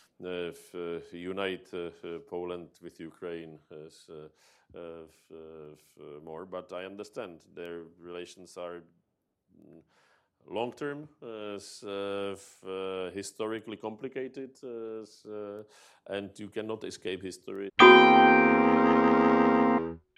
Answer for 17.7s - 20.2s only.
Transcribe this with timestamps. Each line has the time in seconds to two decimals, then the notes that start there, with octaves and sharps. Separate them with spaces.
17.80 E2 A#3 C4 F#4 G5 B5 D#6